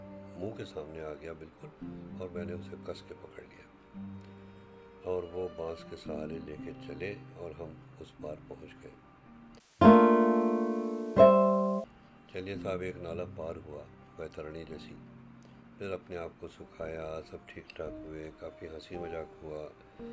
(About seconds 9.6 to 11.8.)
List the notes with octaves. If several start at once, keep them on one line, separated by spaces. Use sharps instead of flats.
A3 A#3 D4 F4
G3 C5 E5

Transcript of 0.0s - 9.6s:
मुँह के सामने आ गया बिल्कुल और मैंने उसे कस के पकड़ लिया। और वो बाँस के सहारे लेके चले और हम उस पार पहुँच गए।